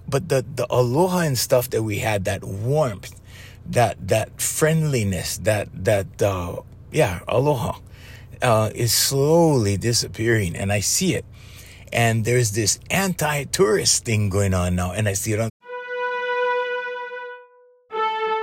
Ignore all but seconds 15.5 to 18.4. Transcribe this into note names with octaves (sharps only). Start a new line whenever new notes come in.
B4
A4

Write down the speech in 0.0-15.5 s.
but the, the aloha and stuff that we had, that warmth, that, that friendliness, that, that, uh, yeah, aloha, uh, is slowly disappearing. And I see it. And there's this anti-tourist thing going on now. And I see it on